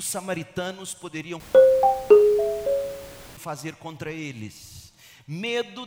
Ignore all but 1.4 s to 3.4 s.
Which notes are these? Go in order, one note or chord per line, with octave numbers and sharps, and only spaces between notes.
C5
G5
G#4
E5
C#5